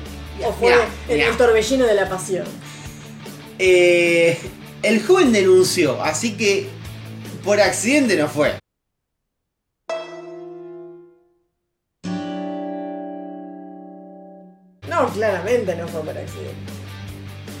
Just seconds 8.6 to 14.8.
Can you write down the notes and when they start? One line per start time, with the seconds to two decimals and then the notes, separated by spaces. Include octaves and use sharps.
9.89 E3 F4 E5
12.04 F#3 D4 E4 G4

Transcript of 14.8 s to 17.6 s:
No, claramente no fue por accidente.